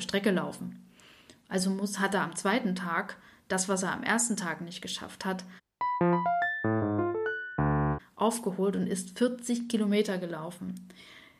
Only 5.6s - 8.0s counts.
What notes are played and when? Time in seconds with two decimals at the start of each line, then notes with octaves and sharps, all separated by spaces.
5.81 B5
6.01 F3
6.13 B5
6.26 F5
6.42 A6
6.64 A2
6.82 G#2
6.99 F4
7.14 A4
7.26 F#6
7.58 D2